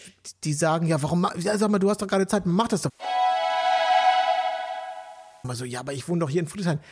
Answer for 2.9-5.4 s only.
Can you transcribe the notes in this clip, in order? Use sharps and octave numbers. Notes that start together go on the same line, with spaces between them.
E5 F#5 G#5 B5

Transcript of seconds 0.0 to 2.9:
die sagen, ja, warum, ja, sag mal, du hast doch gerade Zeit, mach das doch